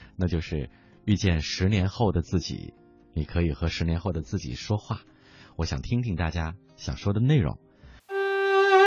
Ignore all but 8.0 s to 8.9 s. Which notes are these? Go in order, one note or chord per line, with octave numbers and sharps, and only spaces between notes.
G4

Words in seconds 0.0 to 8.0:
那就是遇见十年后的自己，你可以和十年后的自己说话。我想听听大家想说的内容，